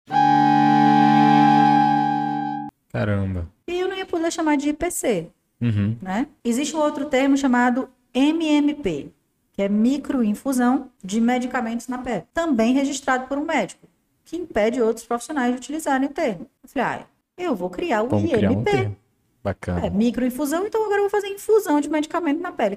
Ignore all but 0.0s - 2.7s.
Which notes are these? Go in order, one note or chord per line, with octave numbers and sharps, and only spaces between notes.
D3 A3 G5 G#5